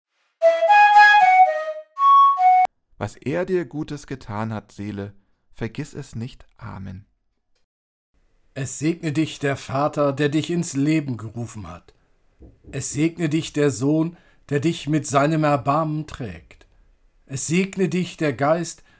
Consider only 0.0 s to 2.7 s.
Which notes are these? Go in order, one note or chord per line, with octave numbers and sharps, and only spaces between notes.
E5
G#5
G#5
F#5
D#5
C#6
F#5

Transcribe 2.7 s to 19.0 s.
Was er dir Gutes getan hat, Seele, vergiss es nicht. Amen. Es segne dich der Vater, der dich ins Leben gerufen hat. Es segne dich der Sohn, der dich mit seinem Erbarmen trägt. Es segne dich der Geist,